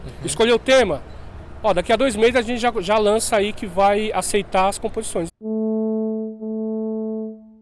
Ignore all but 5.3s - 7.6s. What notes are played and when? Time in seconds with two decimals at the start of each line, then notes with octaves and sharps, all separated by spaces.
5.43 A3
6.41 A3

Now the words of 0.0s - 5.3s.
Escolheu o tema. Ó, daqui a dois meses a gente já, já lança aí que vai aceitar as composições.